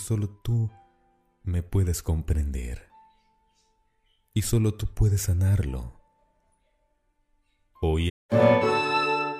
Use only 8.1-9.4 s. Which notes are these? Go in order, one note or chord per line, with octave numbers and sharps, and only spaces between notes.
A#2 D3 F#3 B3 A4 D5
D3 F#4 A4 A5 E6